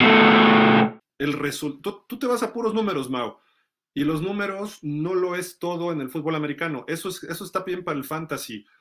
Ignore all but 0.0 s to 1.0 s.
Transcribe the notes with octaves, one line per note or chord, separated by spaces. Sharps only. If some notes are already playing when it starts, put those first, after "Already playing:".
B2 A3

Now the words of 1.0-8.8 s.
el resultado. Tú te vas a puros números, Mau. Y los números no lo es todo en el fútbol americano. Eso, es, eso está bien para el fantasy.